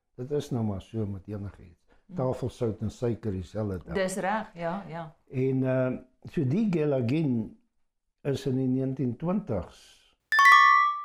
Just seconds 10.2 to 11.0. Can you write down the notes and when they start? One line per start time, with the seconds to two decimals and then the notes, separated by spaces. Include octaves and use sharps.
10.32 A6
10.39 C#6
10.45 B6
10.52 D6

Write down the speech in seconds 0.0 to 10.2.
Dit is nou maar so met enigiets. Tafelsout en suiker dieselfde. Dis reg, ja, ja. En uh so die gelagin is in die 1920s